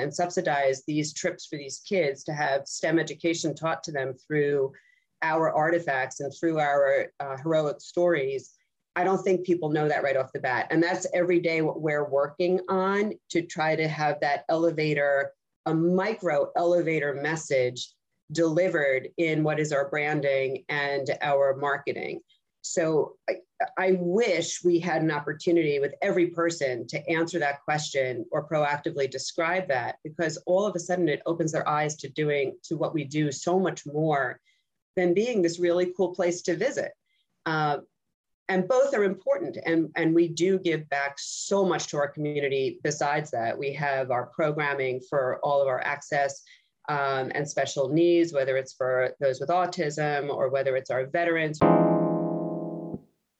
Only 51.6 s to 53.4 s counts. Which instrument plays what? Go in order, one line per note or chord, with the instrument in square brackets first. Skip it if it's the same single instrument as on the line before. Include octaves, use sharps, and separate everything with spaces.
[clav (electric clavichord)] E3 F3 G#3 C4 D4 D#4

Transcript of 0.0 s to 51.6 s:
and subsidize these trips for these kids to have STEM education taught to them through our artifacts and through our uh, heroic stories. I don't think people know that right off the bat. And that's every day what we're working on to try to have that elevator, a micro elevator message delivered in what is our branding and our marketing. So I, I, wish we had an opportunity with every person to answer that question or proactively describe that because all of a sudden it opens their eyes to doing to what we do so much more than being this really cool place to visit. Uh, and both are important and, and we do give back so much to our community besides that we have our programming for all of our access um, and special needs, whether it's for those with autism or whether it's our veterans